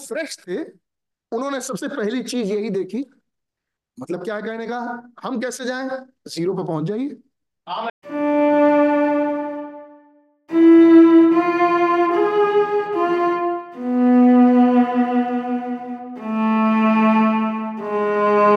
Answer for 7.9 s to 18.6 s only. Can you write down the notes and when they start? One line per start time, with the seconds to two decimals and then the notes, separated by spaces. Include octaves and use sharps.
8.08 D4
10.52 E4
11.33 F4
12.14 G#4
12.95 F4
13.76 B3
16.20 A3
17.82 G#3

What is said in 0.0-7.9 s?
फ्रेश थे। उन्होंने सबसे पहली चीज़ यही देखी मतलब क्या कहने का? हम कैसे जाएँ? ज़ीरो पे पहुँच जाइए।